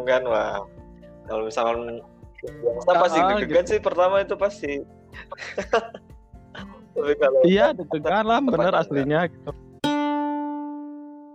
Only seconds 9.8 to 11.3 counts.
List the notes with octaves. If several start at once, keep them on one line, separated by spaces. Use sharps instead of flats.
D4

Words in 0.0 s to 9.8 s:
kan, wah. Kalau misalkan kita pasti Ah, deg-degan sih pertama itu pasti. Tapi kalau iya deg-degan lah bener aslinya gitu.